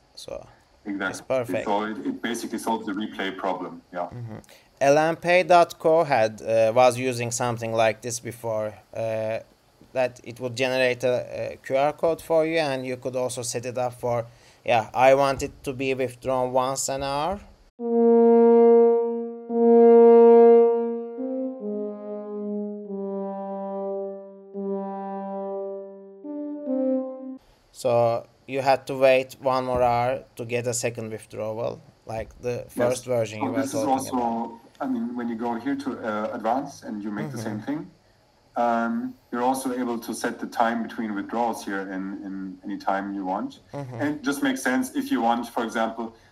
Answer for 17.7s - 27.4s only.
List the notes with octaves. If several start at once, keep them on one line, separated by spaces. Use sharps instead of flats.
A#3
A#3
C4
G#3
G3
G3
D4
C4